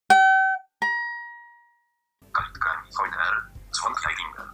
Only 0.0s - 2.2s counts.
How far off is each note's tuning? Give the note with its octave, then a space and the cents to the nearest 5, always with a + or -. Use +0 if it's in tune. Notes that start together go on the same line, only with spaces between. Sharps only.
G5 -40
A#5 +30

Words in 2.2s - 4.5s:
Kalitka. Hojner. Kleiringer.